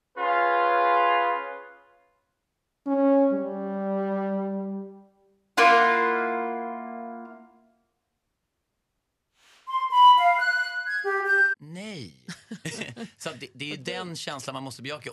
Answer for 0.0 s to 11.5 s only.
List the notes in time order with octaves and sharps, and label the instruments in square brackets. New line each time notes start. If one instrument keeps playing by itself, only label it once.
[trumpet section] C#4 F4 G#4 B4
[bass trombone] C#4
G3
[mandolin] A#3 E4 F4 F#5
[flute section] C6
B5
F5
F#6
G#6
G4
G6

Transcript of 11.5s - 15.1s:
nej. så det, det är ju den känslan man måste bejaka.